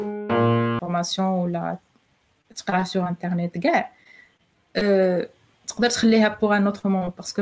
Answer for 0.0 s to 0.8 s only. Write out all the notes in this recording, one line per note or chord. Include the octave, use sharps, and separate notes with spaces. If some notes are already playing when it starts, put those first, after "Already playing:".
Already playing: G#3
A#2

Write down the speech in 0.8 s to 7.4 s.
formation ولا تقرا sur internet كاع أه تقدر تخليها pour un autre moment parce que